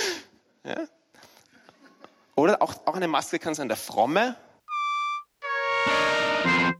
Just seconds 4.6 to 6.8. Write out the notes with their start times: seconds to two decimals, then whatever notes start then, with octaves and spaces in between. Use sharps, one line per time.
4.70 D6
5.44 A#4 C#5
5.87 D4 D#4
6.44 F2 B3 C5